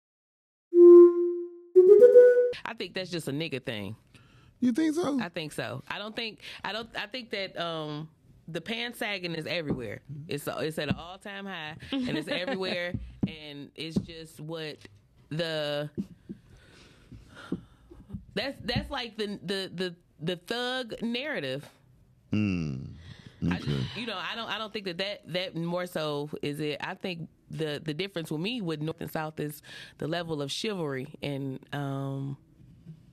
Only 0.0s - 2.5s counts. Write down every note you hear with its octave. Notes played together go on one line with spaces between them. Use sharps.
F4
F#4
G#4
B4
B4